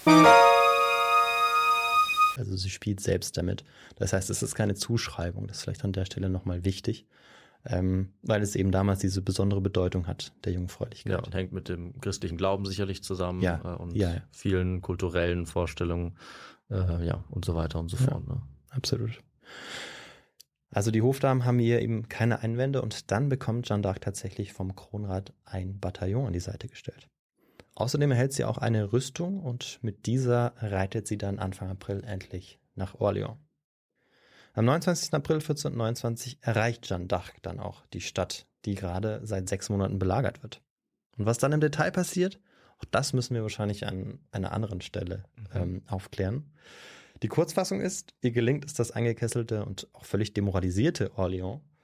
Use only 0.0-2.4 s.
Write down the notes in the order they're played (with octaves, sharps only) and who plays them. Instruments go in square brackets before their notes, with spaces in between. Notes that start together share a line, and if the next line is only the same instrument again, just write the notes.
[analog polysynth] E3 D#4 D6
[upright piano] A#4 C#5 F5 [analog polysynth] D#6